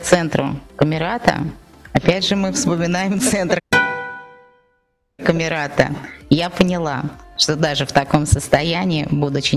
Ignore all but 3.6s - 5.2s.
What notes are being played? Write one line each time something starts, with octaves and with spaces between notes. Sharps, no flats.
B4 G5